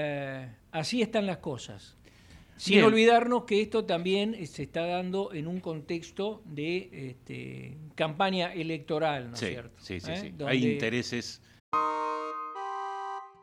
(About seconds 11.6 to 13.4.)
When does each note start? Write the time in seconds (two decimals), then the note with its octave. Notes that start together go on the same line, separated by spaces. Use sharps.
11.73 D#4 A#4 C6 C#6 D#6
12.55 G4 B5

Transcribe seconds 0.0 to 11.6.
así están las cosas. Sin Bien. olvidarnos que esto también eh, se está dando en un contexto de este, campaña electoral, ¿no es Sí, cierto? sí, sí, ¿Eh? sí. Hay intereses,